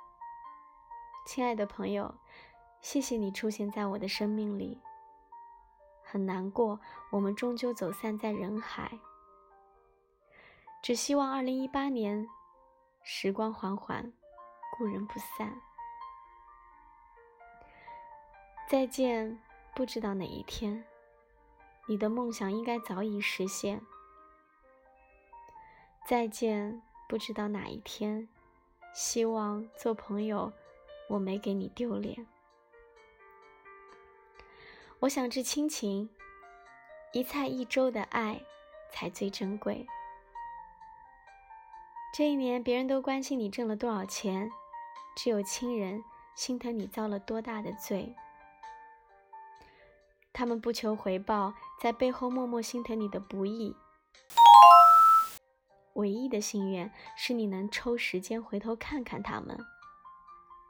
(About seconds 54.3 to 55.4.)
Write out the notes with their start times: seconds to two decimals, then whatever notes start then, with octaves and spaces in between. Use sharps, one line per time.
54.37 A#5
54.46 G#5
54.54 C6
54.62 F5
54.71 E6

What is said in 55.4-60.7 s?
唯一的心愿是你能抽时间回头看看他们。